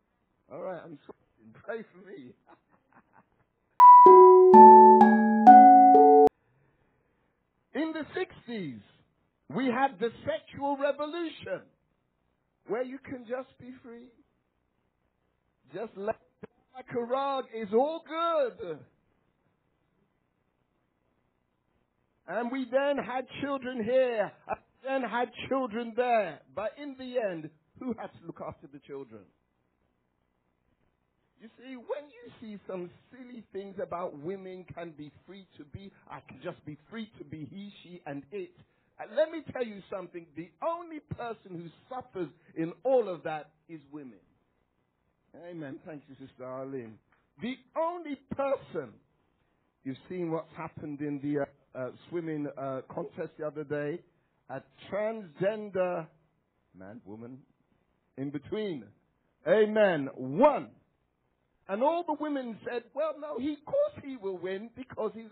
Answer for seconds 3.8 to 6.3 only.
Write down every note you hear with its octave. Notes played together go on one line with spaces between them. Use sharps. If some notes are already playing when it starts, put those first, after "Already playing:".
Already playing: B5
F#4
A3 A5
A3 G#5
C#4 F#5
A4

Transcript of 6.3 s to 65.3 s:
In the 60s, we had the sexual revolution where you can just be free. Just let like a rug is all good. And we then had children here, and then had children there. But in the end, who had to look after the children? You see, when you see some silly things about women can be free to be, I can just be free to be he, she, and it. And let me tell you something. The only person who suffers in all of that is women. Amen. Thank you, Sister Arlene. The only person, you've seen what's happened in the uh, uh, swimming uh, contest the other day, a transgender man, woman, in between. Amen. One and all the women said, well, no, he, of course he will win because he's